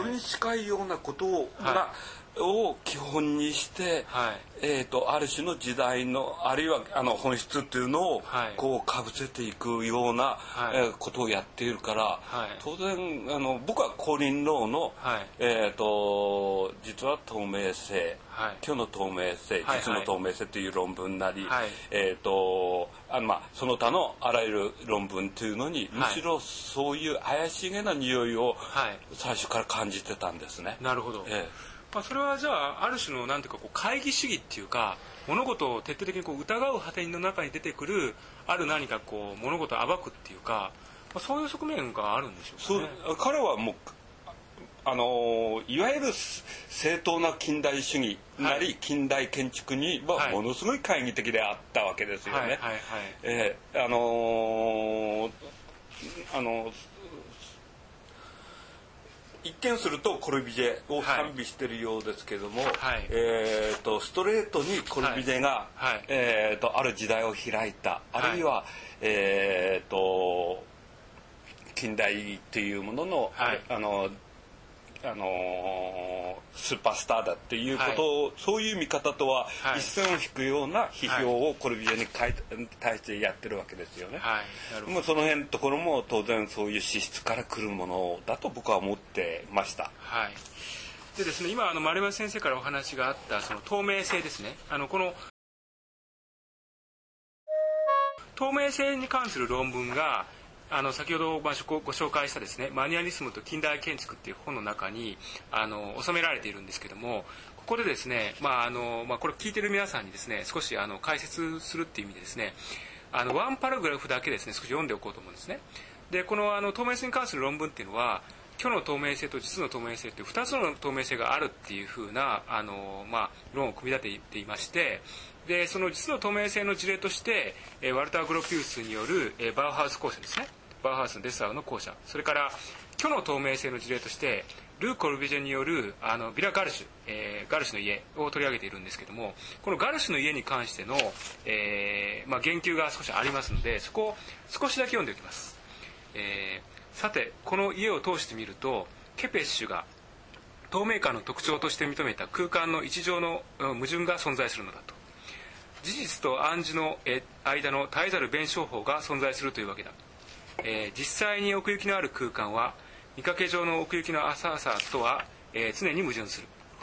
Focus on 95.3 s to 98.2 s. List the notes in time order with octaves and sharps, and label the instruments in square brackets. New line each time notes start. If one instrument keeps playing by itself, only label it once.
[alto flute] D#5
[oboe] C#5